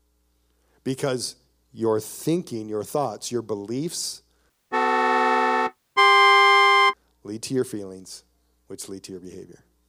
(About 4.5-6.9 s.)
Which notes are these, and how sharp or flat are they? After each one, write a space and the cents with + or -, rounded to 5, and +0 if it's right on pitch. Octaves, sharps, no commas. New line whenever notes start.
B3 +40 F#4 +0 A4 +0
G4 +30 C6 +0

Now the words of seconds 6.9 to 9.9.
lead to your feelings, which lead to your behavior.